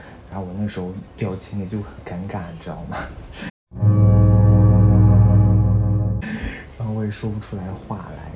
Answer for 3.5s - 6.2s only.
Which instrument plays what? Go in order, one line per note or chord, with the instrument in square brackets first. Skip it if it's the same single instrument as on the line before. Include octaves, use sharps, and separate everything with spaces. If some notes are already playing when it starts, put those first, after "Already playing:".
[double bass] B1 G#2